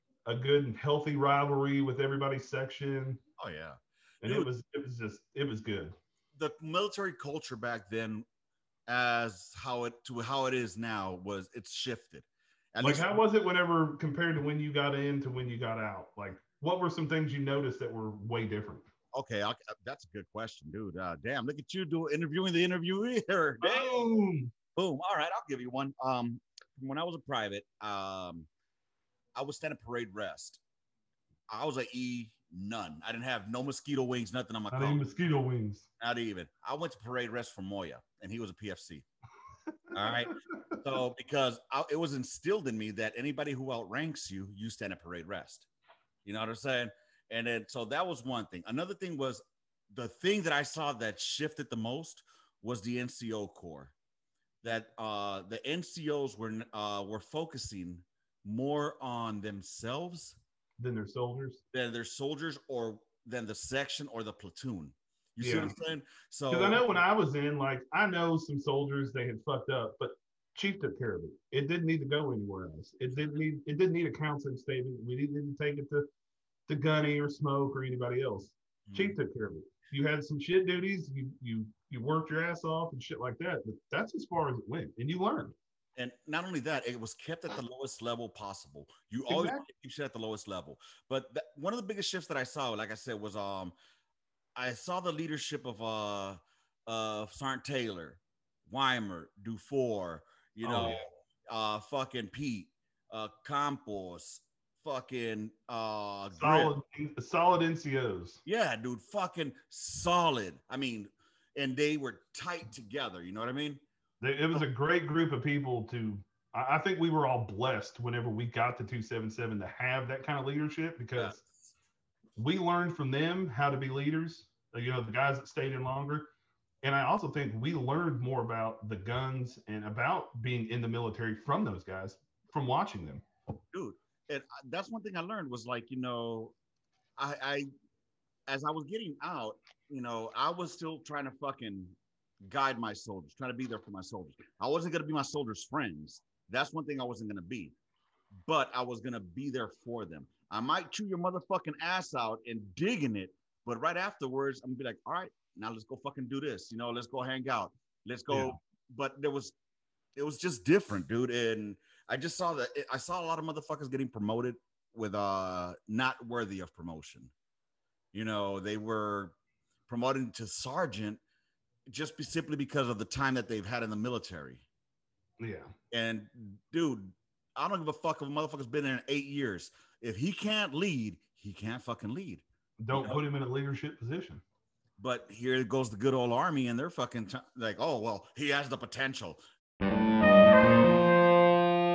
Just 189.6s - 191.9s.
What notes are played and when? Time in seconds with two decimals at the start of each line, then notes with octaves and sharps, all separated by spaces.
189.81 G2
189.91 A2
190.22 G2 D#5
190.43 A2
190.53 C5
190.63 A#2
190.84 F3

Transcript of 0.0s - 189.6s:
a good and healthy rivalry with everybody's section. Oh yeah. And Dude, it was it was just it was good. The military culture back then as how it to how it is now was it's shifted. At like how was it whenever compared to when you got in to when you got out? Like what were some things you noticed that were way different? Okay, I'll, that's a good question, dude. Uh, damn, look at you doing interviewing the interviewee here. Boom, boom. All right, I'll give you one. Um, when I was a private, um, I was standing parade rest. I was a E none. I didn't have no mosquito wings, nothing on my. Not even mosquito wings. Not even. I went to parade rest for Moya, and he was a PFC. All right. So because I, it was instilled in me that anybody who outranks you, you stand at parade rest. You know what I'm saying? And then so that was one thing. Another thing was the thing that I saw that shifted the most was the NCO Corps. That uh, the NCOs were uh, were focusing more on themselves than their soldiers, than their soldiers, or than the section or the platoon. You yeah. see what I'm saying? So because I know when I was in, like I know some soldiers they had fucked up, but Chief took care of it. It didn't need to go anywhere else. It didn't need it didn't need a counseling statement. We didn't need to take it to to Gunny or Smoke or anybody else. Mm-hmm. Chief took care of it. You had some shit duties, you you you worked your ass off and shit like that. But that's as far as it went, and you learned. And not only that, it was kept at the lowest level possible. You always exactly. keep shit at the lowest level. But that, one of the biggest shifts that I saw, like I said, was um, I saw the leadership of uh, uh, Sergeant Taylor, Weimer, Dufour, you oh, know, uh, fucking Pete, uh, Campos, fucking uh, solid, solid NCOs. Yeah, dude, fucking solid. I mean, and they were tight together. You know what I mean? It was a great group of people to. I think we were all blessed whenever we got to 277 to have that kind of leadership because we learned from them how to be leaders. Uh, you know, the guys that stayed in longer. And I also think we learned more about the guns and about being in the military from those guys from watching them. Dude, and that's one thing I learned was like, you know, I, I as I was getting out, you know, I was still trying to fucking guide my soldiers, try to be there for my soldiers. I wasn't going to be my soldiers' friends. That's one thing I wasn't going to be, but I was going to be there for them. I might chew your motherfucking ass out and digging it, but right afterwards, I'm gonna be like, all right, now let's go fucking do this. You know, let's go hang out. Let's go. Yeah. But there was, it was just different, dude. And I just saw that I saw a lot of motherfuckers getting promoted with uh not worthy of promotion. You know, they were promoted to sergeant just be simply because of the time that they've had in the military. Yeah. And dude, I don't give a fuck if a motherfucker's been in eight years. If he can't lead, he can't fucking lead. Don't you know? put him in a leadership position. But here goes the good old army, and they're fucking t- like, oh well, he has the potential.